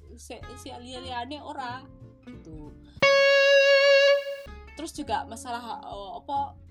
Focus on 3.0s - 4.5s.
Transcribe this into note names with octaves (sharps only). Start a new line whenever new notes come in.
C#5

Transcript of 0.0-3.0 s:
Si, si liane ora gitu.